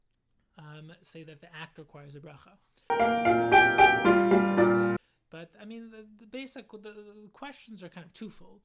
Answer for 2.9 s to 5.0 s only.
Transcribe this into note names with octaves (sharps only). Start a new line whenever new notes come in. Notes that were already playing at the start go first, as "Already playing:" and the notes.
Already playing: A#4 G5 A#5
A#3 F5
A#2 F5
G4 G5
G4 G5
G3 F4
G3 F5
A#2 D5